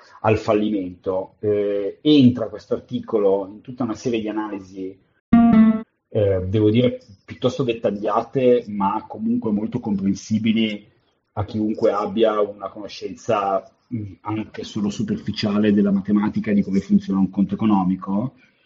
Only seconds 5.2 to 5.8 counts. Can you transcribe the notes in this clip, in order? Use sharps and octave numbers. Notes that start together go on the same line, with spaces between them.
A#3
A3